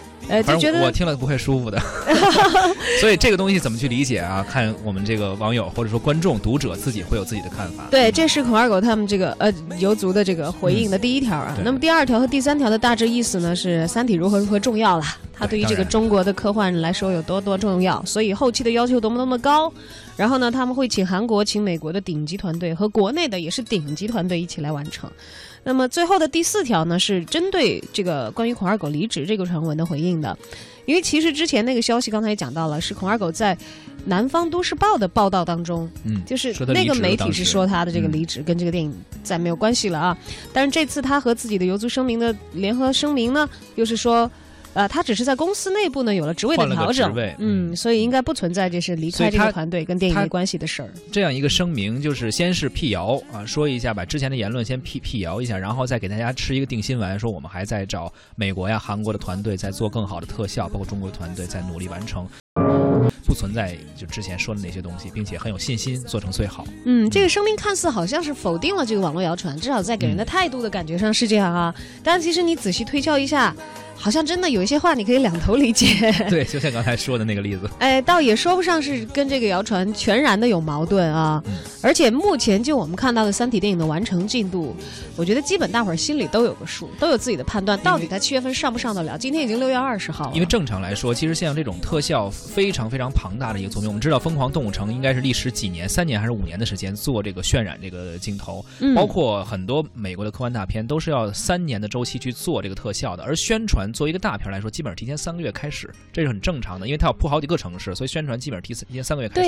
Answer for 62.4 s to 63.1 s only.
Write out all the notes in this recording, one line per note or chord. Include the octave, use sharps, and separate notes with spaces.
G#1 F#2 C#3 G#3 C#4 D6
B2 F#3 A3